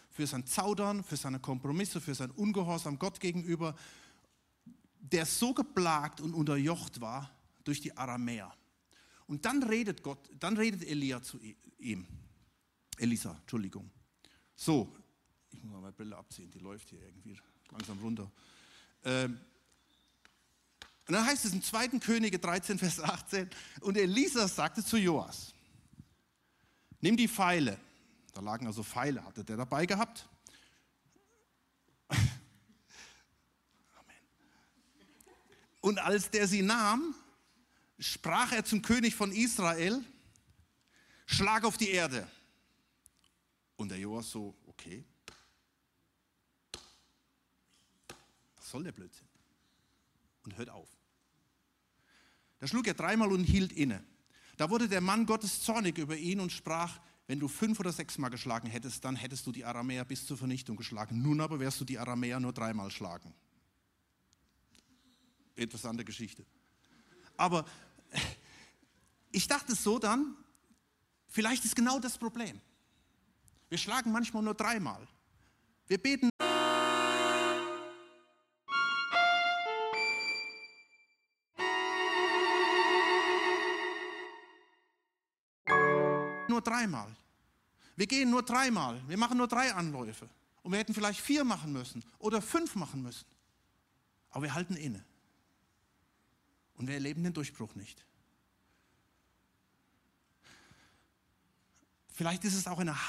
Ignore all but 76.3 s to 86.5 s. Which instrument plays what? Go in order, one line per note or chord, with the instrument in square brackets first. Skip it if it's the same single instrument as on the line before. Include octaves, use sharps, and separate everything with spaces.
[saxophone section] B2 D#4 F4
[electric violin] C#6 F6
F5
A4
D7
[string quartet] E4 F#4 G#4 A#5 B5 F6
[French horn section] D3 F#3 [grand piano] C#6 G#6 C7